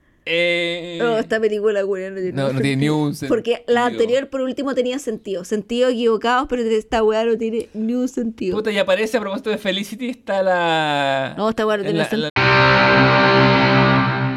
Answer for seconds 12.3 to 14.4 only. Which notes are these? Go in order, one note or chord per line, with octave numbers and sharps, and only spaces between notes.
C3 G3